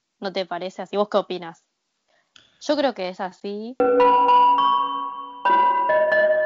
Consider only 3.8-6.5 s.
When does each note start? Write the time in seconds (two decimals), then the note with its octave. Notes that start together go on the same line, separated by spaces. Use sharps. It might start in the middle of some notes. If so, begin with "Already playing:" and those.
Already playing: C#4 B4
4.00 B5
4.28 B5
4.58 C#6
5.45 F#4 C#5 B5
5.89 D#5
6.12 D#5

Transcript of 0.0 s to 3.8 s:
¿No te parece así? ¿Vos qué opinas? Yo creo que es así.